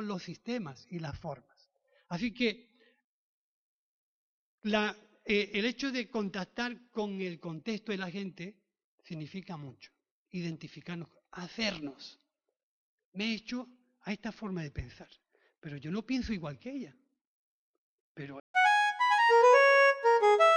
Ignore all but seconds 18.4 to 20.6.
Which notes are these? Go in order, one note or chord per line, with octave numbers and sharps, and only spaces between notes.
F#5
G#5
B5
G#5
A#5
A#4
B4
C#5
A#4
G#4
E5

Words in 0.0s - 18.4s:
los sistemas y las formas. Así que eh, el hecho de contactar con el contexto de la gente significa mucho. Identificarnos, hacernos. Me he hecho a esta forma de pensar, pero yo no pienso igual que ella. Pero